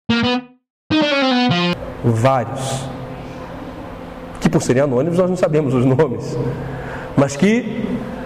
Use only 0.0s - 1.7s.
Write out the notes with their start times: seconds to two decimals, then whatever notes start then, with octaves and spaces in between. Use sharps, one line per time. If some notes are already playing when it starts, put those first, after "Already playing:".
0.10 A#3
0.24 B3
0.92 D#4
1.02 D4
1.12 C#4
1.22 C4
1.32 B3
1.51 F3